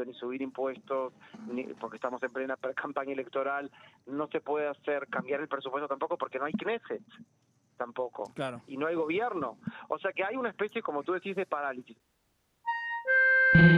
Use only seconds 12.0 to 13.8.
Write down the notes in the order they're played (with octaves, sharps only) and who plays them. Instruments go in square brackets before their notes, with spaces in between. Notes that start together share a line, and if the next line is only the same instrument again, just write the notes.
[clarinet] A#5
C5
[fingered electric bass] E3 F3